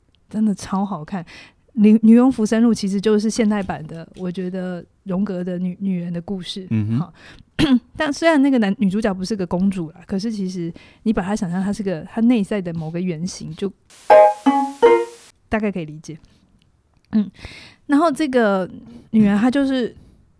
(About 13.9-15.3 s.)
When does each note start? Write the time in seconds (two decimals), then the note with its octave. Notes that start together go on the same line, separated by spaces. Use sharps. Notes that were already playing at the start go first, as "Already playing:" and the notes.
14.10 C5 D#5 G#5
14.46 C#4
14.82 F4 A#4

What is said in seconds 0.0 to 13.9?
真的超好看。《女女佣浮生录》其实就是现代版的，我觉得荣格的女女人的故事。嗯好，但虽然那个男女主角不是个公主啦，可是其实你把她想象她是个她内在的某个原型，就